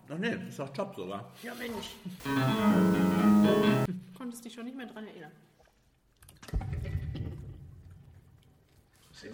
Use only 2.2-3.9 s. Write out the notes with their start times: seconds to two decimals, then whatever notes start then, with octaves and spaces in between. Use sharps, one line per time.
2.25 C#3
2.37 C3
2.48 A2
2.59 G#2
2.70 F#2 A2 E3 G#3 C4
2.94 F#2
3.12 F#2
3.19 G#2
3.44 A2 C#3 E3 G#3 D#4 F#4
3.63 A2
3.68 C3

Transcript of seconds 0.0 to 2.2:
Ach nee, ist doch top sogar. Ja, Mensch.